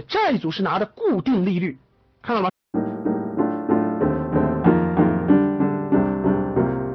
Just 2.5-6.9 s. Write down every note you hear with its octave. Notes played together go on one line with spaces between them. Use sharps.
A2 G3 A#3 D#4
A2 G3 A#3 D#4
A2 A3 D4 F4
A2 A3 D4 F4
D#2 D3 A3 C4
D#2 D3 A3 C4
F2 D#3 A#3 F4
F2 D#3 A#3 F4
D3 G3 D4
D3 G3 D4
C2 C3 G3 D4
C2 C3 G3 D4
C2 C3 G3 A#3 F4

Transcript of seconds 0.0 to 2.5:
债主是拿的固定利率，看到吗？